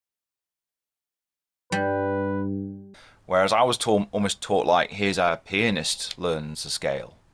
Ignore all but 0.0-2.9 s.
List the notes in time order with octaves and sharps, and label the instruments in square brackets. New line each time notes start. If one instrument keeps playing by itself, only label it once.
[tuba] G2 [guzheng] G3 [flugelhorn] B4